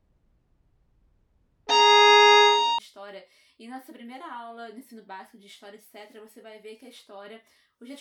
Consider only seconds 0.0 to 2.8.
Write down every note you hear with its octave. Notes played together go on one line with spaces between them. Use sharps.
G#4 A#5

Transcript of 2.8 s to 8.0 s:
de História e nessa primeira aula no ensino básico de História, etc., você vai ver que a história, o jeito